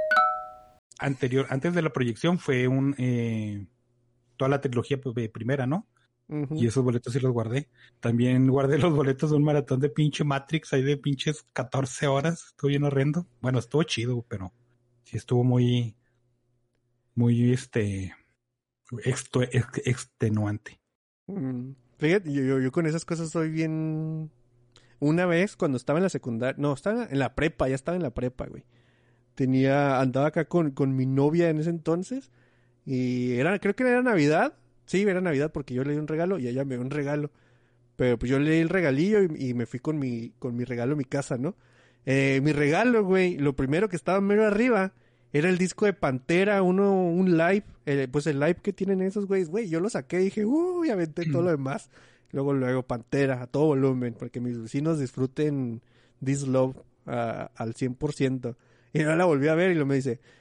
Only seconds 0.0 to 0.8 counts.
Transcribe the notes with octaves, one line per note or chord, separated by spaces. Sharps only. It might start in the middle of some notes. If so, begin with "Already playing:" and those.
Already playing: D#5
F#6
F#5 E6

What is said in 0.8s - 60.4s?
Anterior, antes de la proyección fue un, eh, toda la trilogía pues, de primera, ¿no? Y esos boletos sí los guardé. También guardé los boletos de un maratón de pinche Matrix, ahí de pinches 14 horas. Estuvo bien horrendo. Bueno, estuvo chido, pero sí estuvo muy, muy, este, exto- ex- extenuante. Mm, Fíjate, yo con esas cosas soy bien... Una vez cuando estaba en la secundaria, no, estaba en la prepa, ya estaba en la prepa, güey. Tenía, andaba acá con, con mi novia en ese entonces y era, creo que era Navidad. Sí, era Navidad porque yo le di un regalo y ella me dio un regalo. Pero pues yo le di el regalillo y, y me fui con mi, con mi regalo a mi casa, ¿no? Eh, mi regalo, güey, lo primero que estaba mero arriba era el disco de Pantera, uno, un live, eh, pues el live que tienen esos güeyes, güey, yo lo saqué y dije, uy, aventé todo lo demás. Luego, luego, Pantera, a todo volumen, para que mis vecinos disfruten This Love ah, al 100%. Y no la volví a ver y lo me dice,